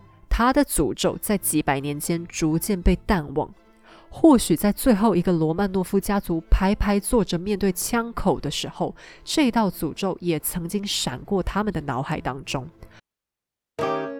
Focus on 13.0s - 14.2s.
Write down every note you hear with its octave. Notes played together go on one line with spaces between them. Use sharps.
D#3 C#4 G4 A#4 E5 D6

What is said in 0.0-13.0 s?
他的诅咒在几百年间逐渐被淡忘。或许在最后一个罗曼诺夫家族排排坐着面对枪口的时候，这道诅咒也曾经闪过他们的脑海当中。